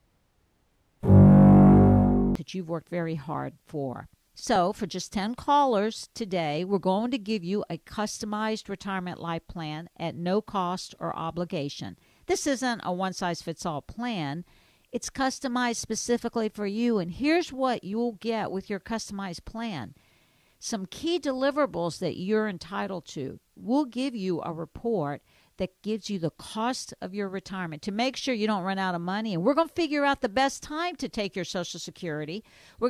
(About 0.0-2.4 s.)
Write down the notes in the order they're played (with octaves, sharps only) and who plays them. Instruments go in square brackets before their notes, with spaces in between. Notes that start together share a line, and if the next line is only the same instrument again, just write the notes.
[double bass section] G1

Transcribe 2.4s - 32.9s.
that you've worked very hard for. So, for just 10 callers today, we're going to give you a customized retirement life plan at no cost or obligation. This isn't a one size fits all plan. It's customized specifically for you, and here's what you'll get with your customized plan some key deliverables that you're entitled to. We'll give you a report that gives you the cost of your retirement to make sure you don't run out of money. And we're going to figure out the best time to take your Social Security. We're